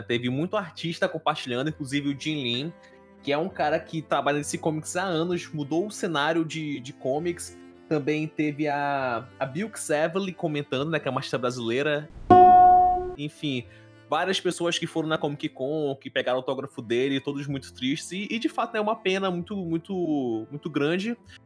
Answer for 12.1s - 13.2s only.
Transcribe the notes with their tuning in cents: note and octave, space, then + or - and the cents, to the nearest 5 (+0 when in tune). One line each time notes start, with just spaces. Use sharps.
F#4 -30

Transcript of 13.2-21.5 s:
Enfim, várias pessoas que foram na Comic Con, que pegaram o autógrafo dele, todos muito tristes. E, e de fato é uma pena muito, muito, muito grande.